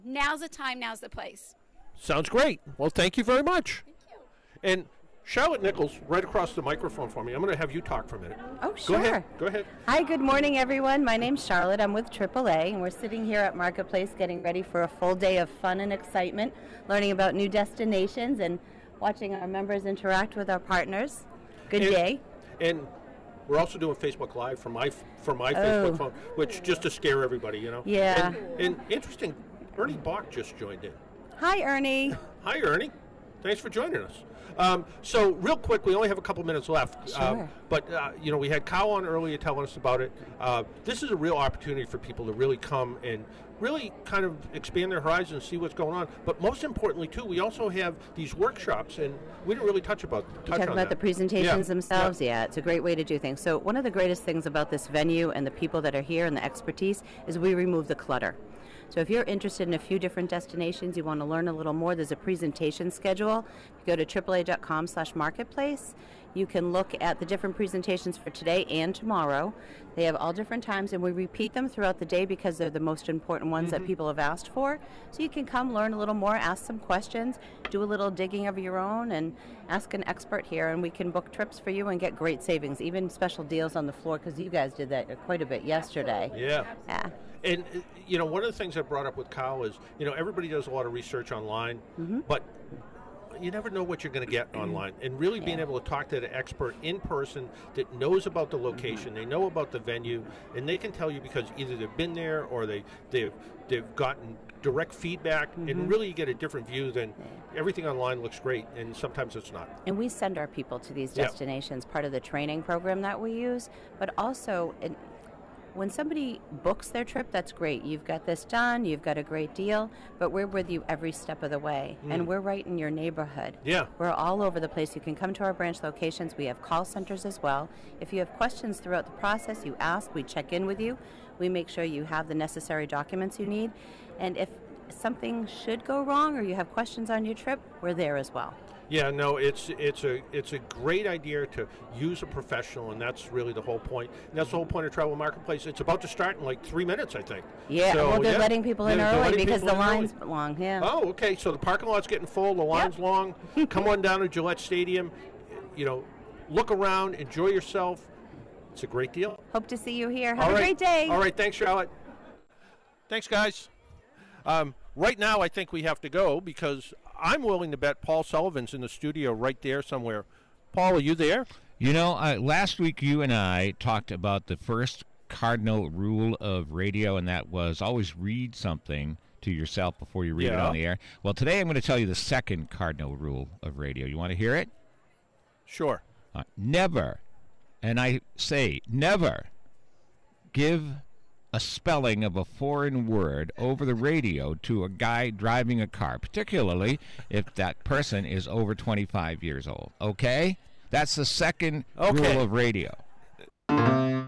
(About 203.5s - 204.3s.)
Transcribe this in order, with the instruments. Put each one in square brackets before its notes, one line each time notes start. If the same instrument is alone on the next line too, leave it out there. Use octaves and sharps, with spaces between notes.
[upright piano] D3
A#2
C3